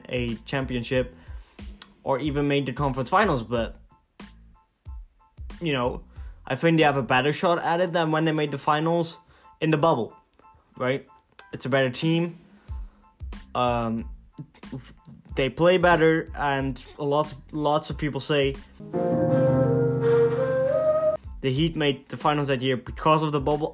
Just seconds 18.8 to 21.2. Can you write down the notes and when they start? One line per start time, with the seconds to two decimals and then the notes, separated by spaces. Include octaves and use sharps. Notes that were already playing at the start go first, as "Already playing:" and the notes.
Already playing: D#3 G#3
18.94 F3 A#3 C5
19.12 A#2 D#3
19.29 C3 C5
19.47 C3
19.65 A#4
20.01 A#4
20.30 A#4
20.36 C5
20.72 D#5